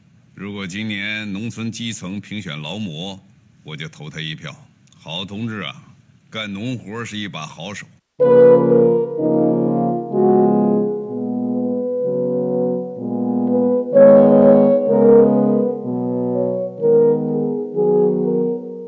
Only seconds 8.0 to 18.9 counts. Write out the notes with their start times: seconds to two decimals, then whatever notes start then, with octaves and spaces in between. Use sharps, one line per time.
8.21 C#3 F3 A#3 B4
8.69 A#4
9.16 C#3 F3 A#3 D#4
9.65 F4
10.12 C#3 F3 G#3 B3 F#4
10.60 G#4
11.07 A#2 G#3 B3
11.55 B4
12.02 C#3 F#3 B3
12.98 A#2 G#3 B3
13.46 B4
13.94 D#3 G#3 B3 C#5
14.42 C#5
14.89 C#3 G#3 B3 A#4
15.37 B4
15.84 B2 F#3 B3
16.32 C#5
16.80 D#3 G#3 B3 A#4
17.28 G#4
17.75 D#3 F#3 B3 G#4
18.23 A#4